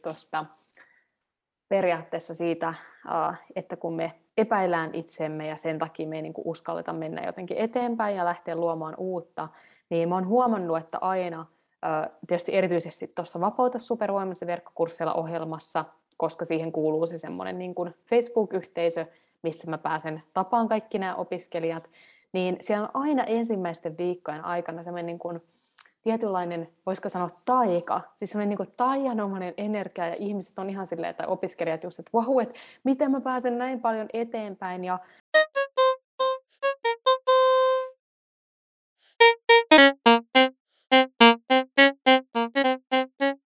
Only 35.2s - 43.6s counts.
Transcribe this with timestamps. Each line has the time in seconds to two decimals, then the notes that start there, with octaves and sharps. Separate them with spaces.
35.35 D#5
35.56 C#5
35.78 C5
36.20 C5
36.64 C#5
36.85 A#4
37.07 C5
37.28 C5
39.21 A#4
39.49 A#4
39.71 D#4
39.78 C#4
40.06 A#3
40.35 C4
40.92 C4
41.21 A#3
41.50 C4
41.78 C#4
42.07 C4
42.35 A#3
42.56 C#4
42.64 C4
42.92 C4
43.21 C#4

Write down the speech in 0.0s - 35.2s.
tuosta periaatteessa siitä, että kun me epäillään itsemme ja sen takia me ei niin uskalleta mennä jotenkin eteenpäin ja lähteä luomaan uutta, niin mä oon huomannut, että aina, tietysti erityisesti tuossa Vapauta supervoimassa verkkokurssilla ohjelmassa, koska siihen kuuluu se semmoinen niin kuin Facebook-yhteisö, missä mä pääsen tapaan kaikki nämä opiskelijat, niin siellä on aina ensimmäisten viikkojen aikana semmoinen niin kuin tietynlainen, voisiko sanoa taika, siis semmoinen niin taianomainen energia ja ihmiset on ihan silleen, tai opiskelijat just, että vau, että miten mä pääsen näin paljon eteenpäin ja